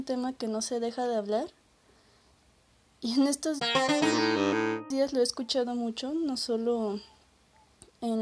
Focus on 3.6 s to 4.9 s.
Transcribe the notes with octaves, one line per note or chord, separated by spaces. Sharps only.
A#3
C4
D4
A2 D#4
A#2
A2
G2
A2